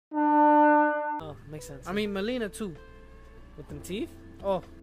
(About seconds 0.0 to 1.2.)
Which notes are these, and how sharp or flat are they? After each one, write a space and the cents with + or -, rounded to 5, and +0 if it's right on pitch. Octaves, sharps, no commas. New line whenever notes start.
D4 +25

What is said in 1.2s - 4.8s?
Oh, makes sense. I mean Mileena too. with them teeth. Oh,